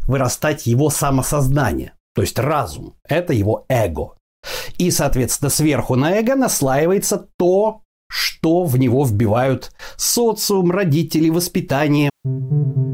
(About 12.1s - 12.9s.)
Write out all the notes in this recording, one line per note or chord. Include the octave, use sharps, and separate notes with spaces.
C3
D3
C3
C3